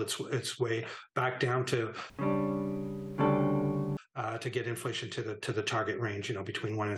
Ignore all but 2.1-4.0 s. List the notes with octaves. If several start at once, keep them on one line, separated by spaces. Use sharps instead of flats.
C#3 G3 D4
D2 C#3 G3 D4 A4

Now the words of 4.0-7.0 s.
uh, to get inflation to the to the target range, you know, between one and